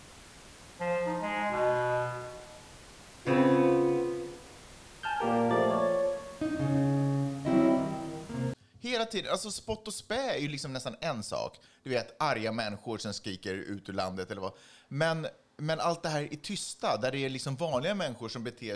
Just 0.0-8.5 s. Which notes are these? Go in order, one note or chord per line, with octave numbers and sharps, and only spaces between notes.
F3
D#4
G#3
B2
C#3 B3 C4 F4
G#5 A5 F6 G6
A#2 A#3 G4 A#4
F3 A3 D5 A6
C#5
D#4
C#3
F#3 G3 C4 E4 F#4 D#5
D#3
C3 A#3